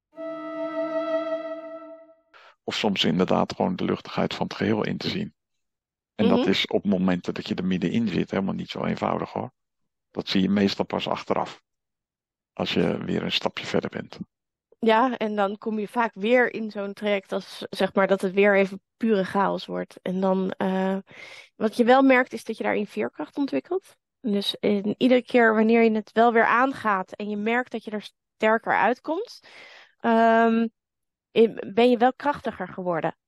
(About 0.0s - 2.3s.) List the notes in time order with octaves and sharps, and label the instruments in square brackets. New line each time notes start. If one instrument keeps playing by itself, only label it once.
[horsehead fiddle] D#4 E5